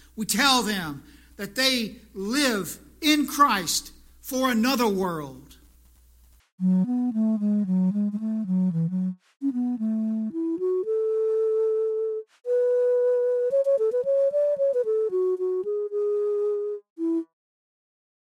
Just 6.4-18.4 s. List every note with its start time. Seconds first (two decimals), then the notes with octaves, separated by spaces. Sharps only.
6.60 F#3
6.86 B3
7.13 A3
7.39 G#3
7.66 F#3
7.93 G#3
8.12 G#3
8.20 A3
8.46 F#3
8.72 E3
8.90 F#3
9.42 C#4
9.53 B3
9.79 A3
10.32 E4
10.59 F#4
10.85 A4
12.46 B4
13.51 C#5
13.65 C#5
13.79 A4
13.92 B4
14.05 C#5
14.32 D5
14.58 C#5
14.74 B4
14.85 A4
15.11 F#4
15.39 F#4
15.65 G#4
15.91 G#4
16.98 E4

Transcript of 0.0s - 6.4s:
we tell them that they live in Christ for another world.